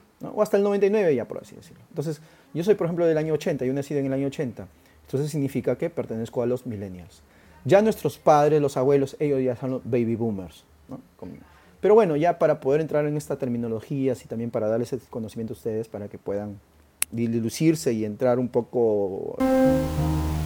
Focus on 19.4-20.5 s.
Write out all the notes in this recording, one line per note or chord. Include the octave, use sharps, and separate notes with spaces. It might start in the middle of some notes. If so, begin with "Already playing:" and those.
Already playing: C4 C5
D#2
D#2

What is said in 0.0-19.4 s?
o hasta el 99 ya, por así decirlo. Entonces, yo soy, por ejemplo, del año 80, yo nací en el año 80. Entonces significa que pertenezco a los millennials. Ya nuestros padres, los abuelos, ellos ya son los baby boomers. Pero bueno, ya para poder entrar en esta terminología y también para darles ese conocimiento a ustedes, para que puedan dilucirse y entrar un poco,